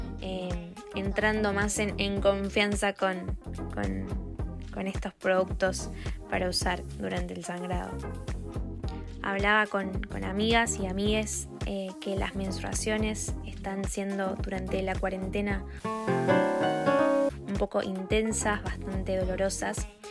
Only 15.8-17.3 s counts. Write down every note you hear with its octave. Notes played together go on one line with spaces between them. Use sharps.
A3
C3 F3 C4
F#3 D4 E4 C5
D#3 F#5
C#4 D4
D#4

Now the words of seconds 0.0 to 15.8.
em, entrando más en, confianza con, con estos productos para usar durante el sangrado. Hablaba con, amigas y amigues eh, que las menstruaciones están siendo durante la cuarentena